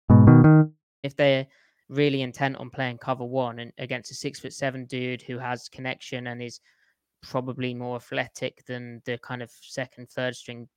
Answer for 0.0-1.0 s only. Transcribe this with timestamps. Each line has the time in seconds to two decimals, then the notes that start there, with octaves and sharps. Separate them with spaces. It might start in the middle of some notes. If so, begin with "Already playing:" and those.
0.10 G#2 B2
0.27 B2 D#3
0.44 D#3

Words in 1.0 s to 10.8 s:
if they're really intent on playing cover one and against a six foot seven dude who has connection and is probably more athletic than the kind of second, third string